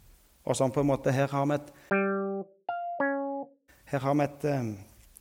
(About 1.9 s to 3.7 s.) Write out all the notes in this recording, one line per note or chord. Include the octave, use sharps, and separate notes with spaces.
G3
F5
C#4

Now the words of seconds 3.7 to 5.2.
har vi et, eh,